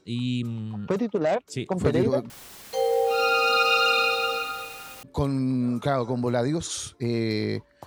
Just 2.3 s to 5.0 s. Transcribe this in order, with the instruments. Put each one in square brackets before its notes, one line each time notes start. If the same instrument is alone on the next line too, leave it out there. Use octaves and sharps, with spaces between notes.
[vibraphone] A#4 C5 G5
[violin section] D#6 F6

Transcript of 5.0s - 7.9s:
con, claro, con Voladios eh,